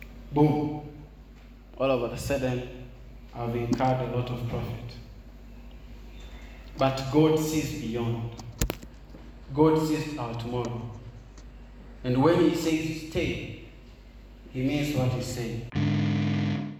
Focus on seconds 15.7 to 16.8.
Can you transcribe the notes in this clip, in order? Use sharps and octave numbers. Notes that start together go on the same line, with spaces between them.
G#2 D3